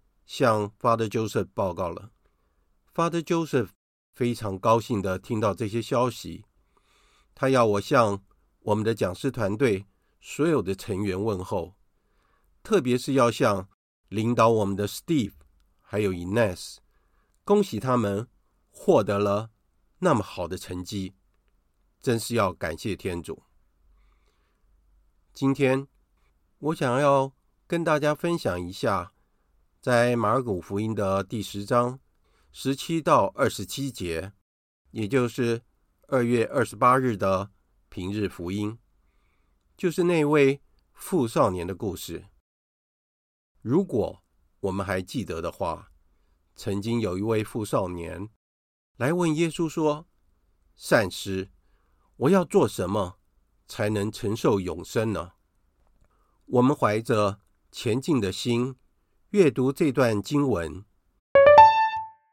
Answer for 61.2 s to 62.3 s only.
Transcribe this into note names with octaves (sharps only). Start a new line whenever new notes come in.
C#5
D5
A5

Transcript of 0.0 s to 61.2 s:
向 Father Joseph 报告了。Father Joseph 非常高兴地听到这些消息，他要我向我们的讲师团队所有的成员问候，特别是要向 领导我们的 Steve 还有 Ines，恭喜他们获得了那么好的成绩，真是要感谢天主。今天。我想要跟大家分享一下，在马尔谷福音的第十章十七到二十七节，也就是二月二十八日的平日福音，就是那位富少年的故事。如果我们还记得的话，曾经有一位富少年来问耶稣说：“善师，我要做什么才能承受永生呢？”我们怀着前进的心阅读这段经文，